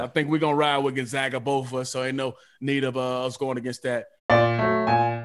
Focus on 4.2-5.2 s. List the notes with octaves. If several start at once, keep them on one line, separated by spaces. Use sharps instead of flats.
A#2 D5
F#3 A3
A#2 G#5